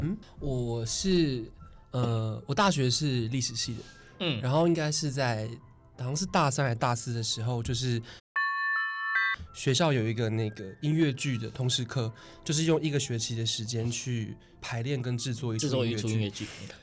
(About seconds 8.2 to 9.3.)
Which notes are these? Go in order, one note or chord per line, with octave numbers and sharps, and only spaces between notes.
C#6 A6
E6
G6 B6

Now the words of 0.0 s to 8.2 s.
嗯，我是呃，我大学是历史系的，嗯，然后应该是在好像是大三还是大四的时候，就是